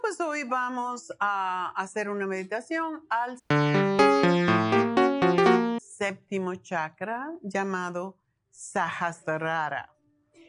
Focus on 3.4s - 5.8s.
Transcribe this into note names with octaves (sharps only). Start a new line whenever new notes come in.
D3
G3
C#4 G#4
F3
A2
A#3 G4
C#4 F#4
F3 F#4
G4
A#3 F#4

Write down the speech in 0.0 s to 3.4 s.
pues hoy vamos a hacer una meditación al